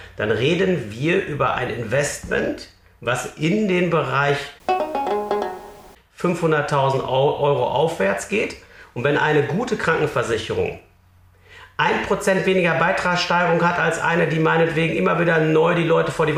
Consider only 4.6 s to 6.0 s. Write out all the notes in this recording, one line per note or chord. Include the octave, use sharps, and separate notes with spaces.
F#4
D#4
C#4
F#3
G#3
G#3
F#3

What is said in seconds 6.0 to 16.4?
500.000 Euro aufwärts geht. Und wenn eine gute Krankenversicherung 1% weniger Beitragssteigerung hat als eine, die meinetwegen immer wieder neu die Leute vor die